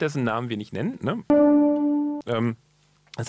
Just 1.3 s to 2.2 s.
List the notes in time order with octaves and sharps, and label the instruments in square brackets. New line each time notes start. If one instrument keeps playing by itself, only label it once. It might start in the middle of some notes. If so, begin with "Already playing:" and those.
Already playing: [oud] D4